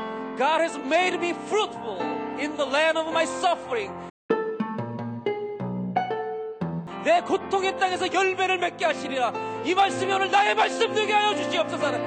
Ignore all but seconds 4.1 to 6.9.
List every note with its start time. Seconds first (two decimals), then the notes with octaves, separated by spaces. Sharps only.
4.31 A4
4.60 A3
4.78 A#2
4.99 A#2
5.26 G#4
5.60 B1
5.97 F#5
6.10 A4
6.61 E2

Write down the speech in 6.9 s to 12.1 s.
내 고통의 땅에서 열매를 맺게 하시리라. 이 말씀이 오늘 나의 말씀 되게 하여 주시옵소서.